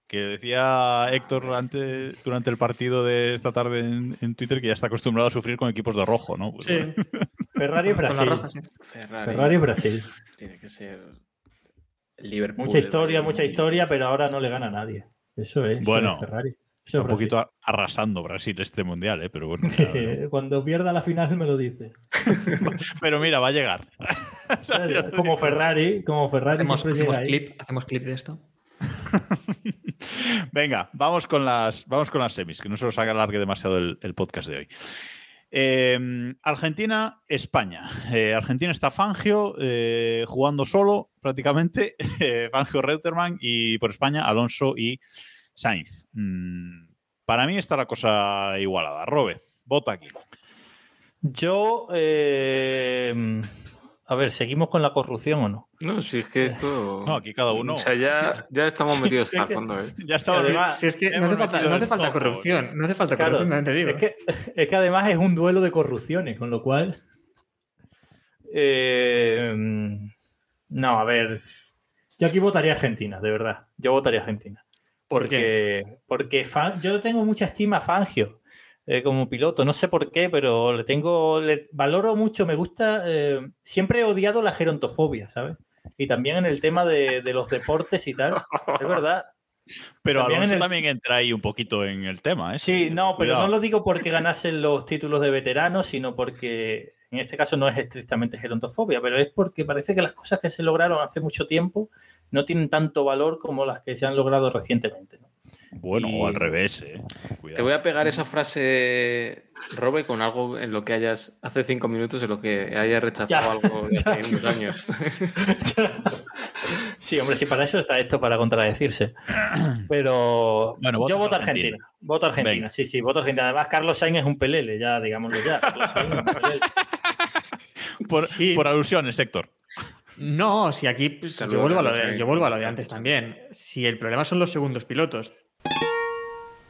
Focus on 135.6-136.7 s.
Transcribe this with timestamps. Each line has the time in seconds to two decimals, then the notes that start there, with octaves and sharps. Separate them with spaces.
135.65 G#5
135.71 A5
135.76 C#6
135.81 A#4